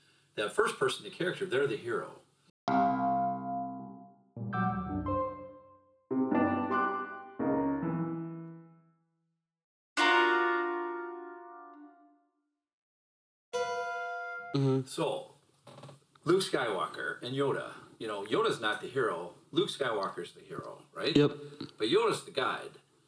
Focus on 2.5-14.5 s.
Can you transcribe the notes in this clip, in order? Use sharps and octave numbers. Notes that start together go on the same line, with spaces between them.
C2 F5
A#2 G3
F#3 G3 F#5 D6 E6 G6
D#2
C2 F#2 D4
C5 C6
C3
G2 B3 D4
G4 C6 D6 F#6
C#2 A#3 D#4
E3
D4 F4 F#4 A#4
B4 F5